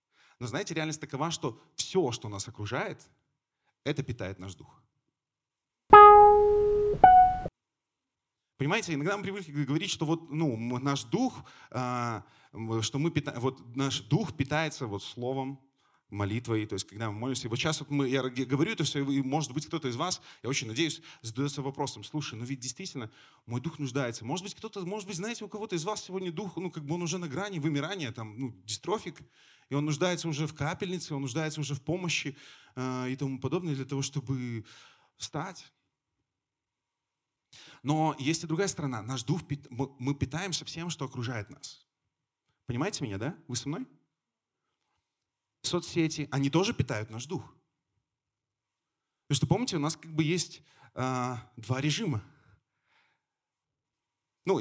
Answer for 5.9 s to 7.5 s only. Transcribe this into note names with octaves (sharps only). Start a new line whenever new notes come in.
G#4
F#5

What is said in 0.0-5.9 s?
Но знаете, реальность такова, что все, что нас окружает, это питает наш дух.